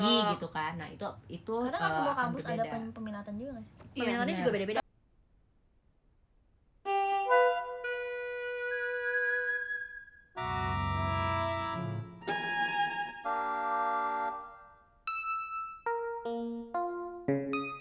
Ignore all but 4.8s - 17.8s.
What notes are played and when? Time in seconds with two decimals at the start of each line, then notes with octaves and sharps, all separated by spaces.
6.86 G4
7.28 B4 F5
7.84 B4
8.71 G#6
10.37 C#2 F#2 B2 F#4 E5 A#5 D6
10.95 E4
11.69 A2 C#3 F3
12.24 G#5 A#5
13.25 A#3 D4 G4 F5
15.07 E6
15.86 A#4
16.25 A#3
16.74 F4
17.28 C#3
17.53 D#6